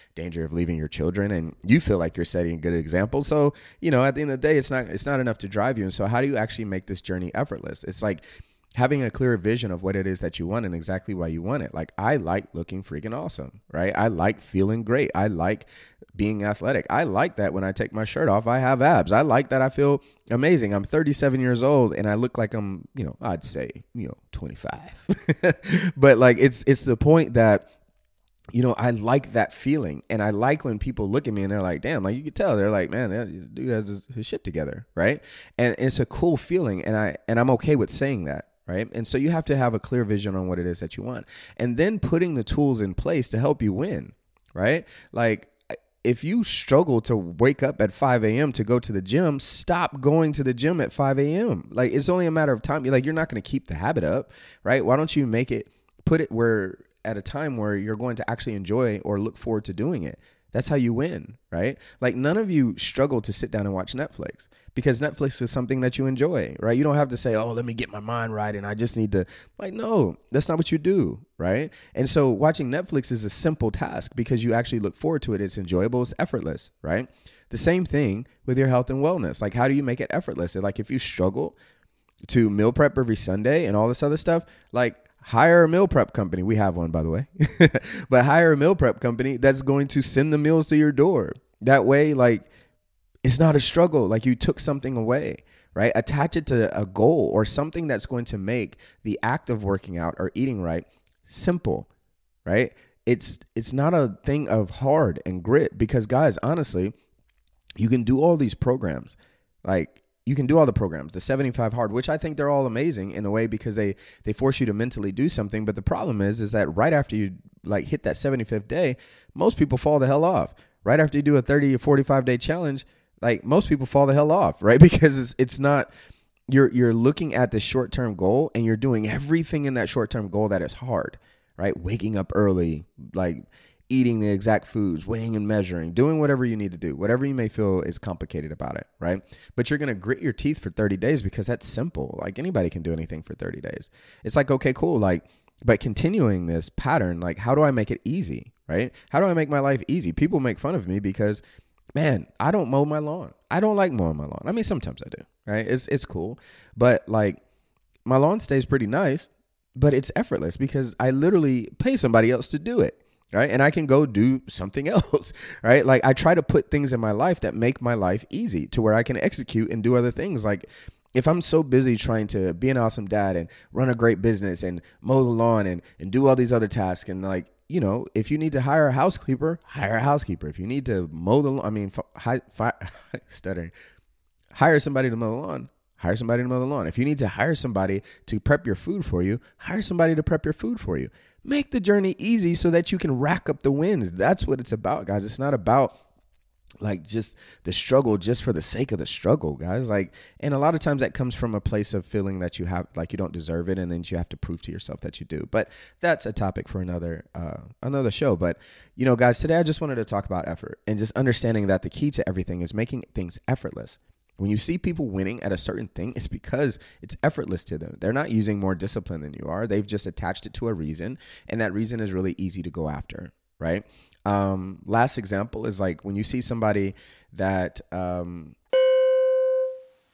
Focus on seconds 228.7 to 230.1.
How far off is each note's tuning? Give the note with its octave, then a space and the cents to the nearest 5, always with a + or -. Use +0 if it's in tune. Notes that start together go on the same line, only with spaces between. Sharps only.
C5 -10